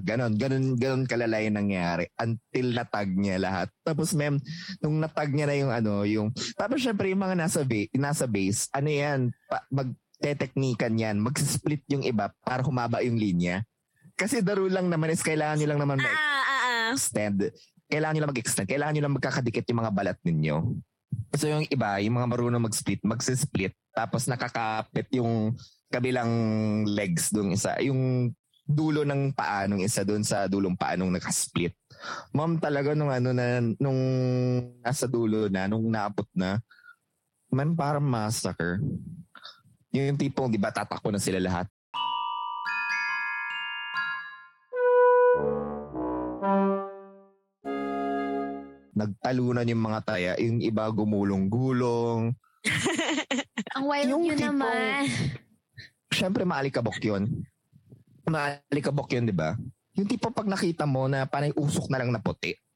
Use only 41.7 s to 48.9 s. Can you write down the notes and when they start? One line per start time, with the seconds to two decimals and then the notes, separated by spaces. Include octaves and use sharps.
41.94 A#5 B5 D6 F#7
42.65 F6 G#6 A6 D#7
42.90 G#6 A6 C7 C#7
43.09 C6
43.50 F7
43.94 C6 F6 G#6
44.74 B4
45.34 D2
45.91 B1
46.40 G3
47.65 C#2 G#4 F5